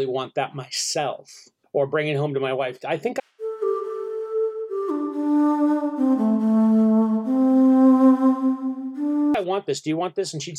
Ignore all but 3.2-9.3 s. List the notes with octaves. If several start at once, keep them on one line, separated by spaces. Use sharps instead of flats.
A4
G4
A4
G4
D4
D4
C4
A3
A3
C4
D4